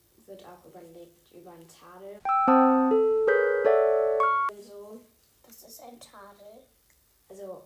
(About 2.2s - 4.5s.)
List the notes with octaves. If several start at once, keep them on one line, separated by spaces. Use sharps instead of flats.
G5 E6
C4 C5 F#5 A5 D#6
A4
G#4 A#4 B4 C#5 G6 B6
A4 C#5 D5 E5 F#5
C#6 F6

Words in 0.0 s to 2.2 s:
wird auch überlegt über einen Tadel